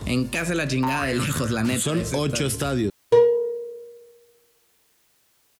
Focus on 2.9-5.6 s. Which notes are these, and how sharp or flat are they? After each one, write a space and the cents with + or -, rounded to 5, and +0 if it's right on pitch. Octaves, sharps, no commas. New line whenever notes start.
A#4 +25